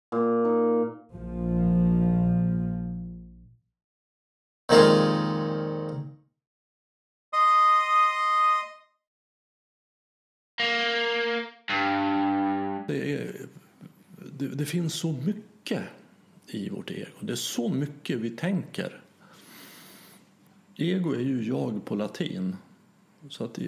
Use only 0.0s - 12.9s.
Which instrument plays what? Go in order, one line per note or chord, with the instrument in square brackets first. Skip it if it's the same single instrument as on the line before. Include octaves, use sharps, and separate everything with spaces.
[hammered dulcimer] A#2
D#4
[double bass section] A#1 F3
[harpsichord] F2 A#2 D#3 G#3 F4
[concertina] D#5 C6 D#6
[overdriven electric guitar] A#3
G2